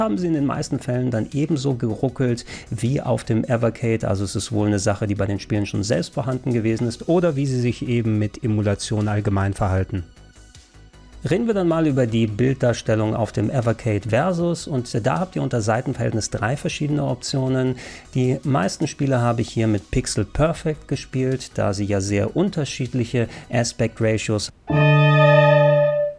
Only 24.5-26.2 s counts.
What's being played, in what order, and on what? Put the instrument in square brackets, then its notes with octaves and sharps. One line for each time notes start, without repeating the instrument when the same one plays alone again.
[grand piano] D3 [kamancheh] D#5 A5
[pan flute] D5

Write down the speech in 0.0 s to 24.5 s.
haben sie in den meisten Fällen dann ebenso geruckelt wie auf dem Evercade. Also es ist wohl eine Sache, die bei den Spielen schon selbst vorhanden gewesen ist oder wie sie sich eben mit Emulation allgemein verhalten. Reden wir dann mal über die Bilddarstellung auf dem Evercade Versus und da habt ihr unter Seitenverhältnis drei verschiedene Optionen. Die meisten Spiele habe ich hier mit Pixel Perfect gespielt, da sie ja sehr unterschiedliche Aspect Ratios